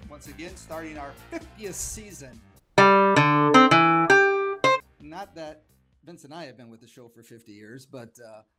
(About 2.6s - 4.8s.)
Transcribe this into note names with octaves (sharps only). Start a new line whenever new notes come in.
G3
D3
C4
E3
G4
C5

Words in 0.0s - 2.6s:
Once again, starting our 50th season.